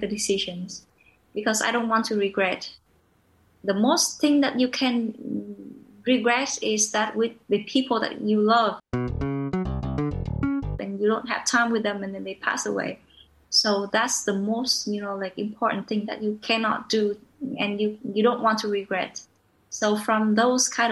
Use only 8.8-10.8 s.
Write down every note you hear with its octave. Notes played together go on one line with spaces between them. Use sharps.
B2
D#1
C#3
F#3
C2
C2
D3
F1
D1
C#4
G1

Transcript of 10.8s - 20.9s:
and you don't have time with them and then they pass away. So that's the most, you know, like important thing that you cannot do and you you don't want to regret. So from those kind